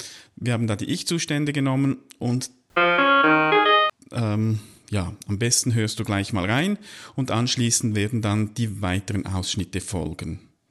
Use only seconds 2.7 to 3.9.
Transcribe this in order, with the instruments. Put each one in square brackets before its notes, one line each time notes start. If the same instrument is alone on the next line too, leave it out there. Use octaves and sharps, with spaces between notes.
[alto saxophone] F3
C#4
D#3
G#4
D#5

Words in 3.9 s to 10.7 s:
ähm, ja, am besten hörst du gleich mal rein und anschließend werden dann die weiteren Ausschnitte folgen.